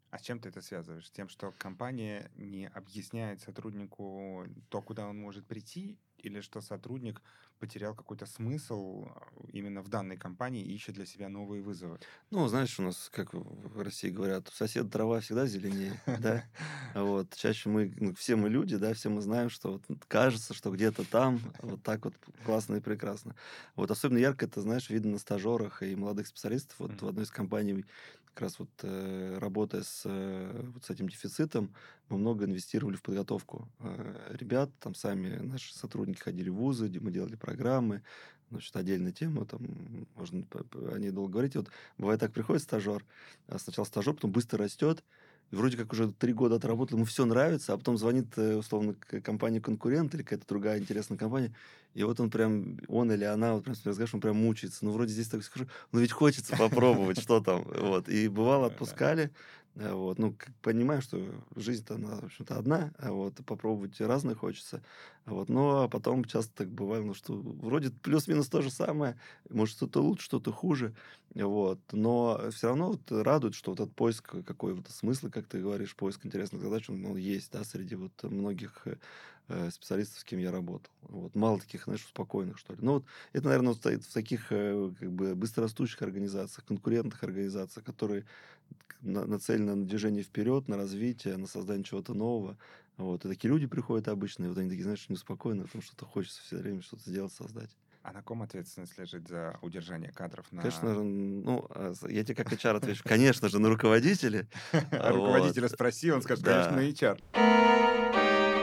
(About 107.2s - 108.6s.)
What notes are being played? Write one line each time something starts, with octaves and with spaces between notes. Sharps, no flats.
A3 B3 A#4
G#3 D#4 G4 C#5